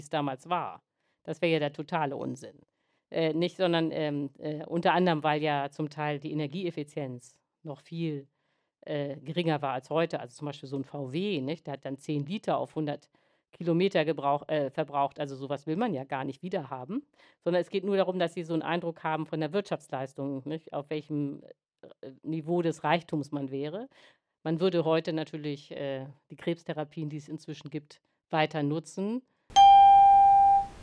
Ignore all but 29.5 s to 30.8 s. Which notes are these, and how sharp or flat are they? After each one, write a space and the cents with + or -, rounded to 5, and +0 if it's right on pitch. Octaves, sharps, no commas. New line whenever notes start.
G5 +20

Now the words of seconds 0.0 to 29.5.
es damals war. Das wäre ja der totale Unsinn. Äh, nicht, sondern ähm, äh, unter anderem, weil ja zum Teil die Energieeffizienz noch viel geringer war als heute. Also zum Beispiel so ein VW, nicht? der hat dann 10 Liter auf 100 Kilometer gebrauch, äh, verbraucht. Also sowas will man ja gar nicht wieder haben, sondern es geht nur darum, dass sie so einen Eindruck haben von der Wirtschaftsleistung, nicht? auf welchem äh, Niveau des Reichtums man wäre. Man würde heute natürlich äh, die Krebstherapien, die es inzwischen gibt, weiter nutzen,